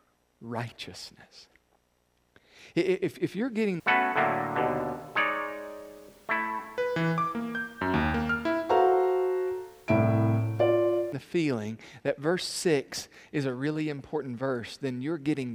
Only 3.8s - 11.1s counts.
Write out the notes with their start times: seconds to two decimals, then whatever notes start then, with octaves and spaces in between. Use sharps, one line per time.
3.86 A3 B3 C#4 F#4 A4 B4
4.16 A2 D3 F#3 A3 A#3
4.56 D#2 B2 D3
5.15 G#3 D#4 C#5 D5
6.29 A3 E4
6.78 B4
6.96 E3
7.18 D6
7.35 A#3
7.55 G6
7.81 F#2
7.94 D#2
8.14 A#3
8.29 F6
8.45 E4
8.69 F#4 A4 C5 F5 A#5
9.88 C2 A2 E4 E5 D7
10.59 F4 D5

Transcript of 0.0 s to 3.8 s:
righteousness. If, if you're getting